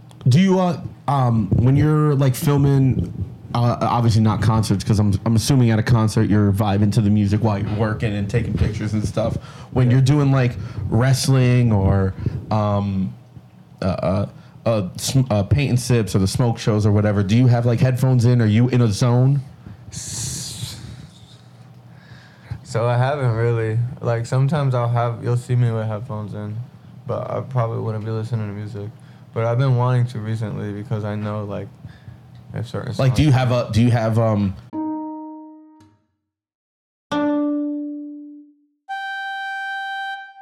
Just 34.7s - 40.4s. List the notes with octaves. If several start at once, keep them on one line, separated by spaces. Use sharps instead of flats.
D#4
D4
G5